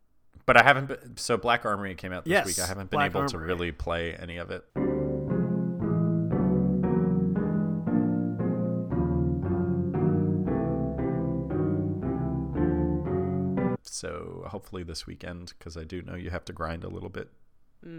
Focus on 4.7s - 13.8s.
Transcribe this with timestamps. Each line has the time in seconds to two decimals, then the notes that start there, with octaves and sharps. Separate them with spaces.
4.76 D2 D3 G3 C4
5.28 C3 F3 G#3
5.80 A2 E3 G#3
6.31 D2 C#3 F#3 B3
6.83 E2 C#3 F#3 A#3
7.35 G2 E3 G#3
7.86 A2 F3 A#3 D4
8.39 A#2 F3 G#3 C4
8.90 D#2 C#3 F3
9.42 F#2 C#3 F3
9.94 G2 D#3 F#3 A#3
10.45 C#2 C3 E3 A3
10.98 C#2 C3 E3
11.50 G2 D#3 F#3
12.02 C#2 C3 E3
12.53 D#2 D3 F3
13.05 F#2 C#3 F#3
13.57 B2 G3 B3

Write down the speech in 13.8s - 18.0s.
So hopefully this weekend, because I do know you have to grind a little bit Mm.